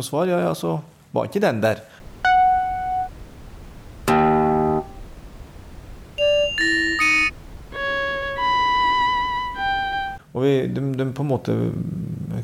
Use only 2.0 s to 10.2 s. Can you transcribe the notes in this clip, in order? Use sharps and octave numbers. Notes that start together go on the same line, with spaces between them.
F#5
D#2
D5 F7
E4 A6 A#6
D#4 D#6 C#7 D#7
C#5
B5
G5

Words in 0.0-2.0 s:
svar, ja, ja, så var ikke den der.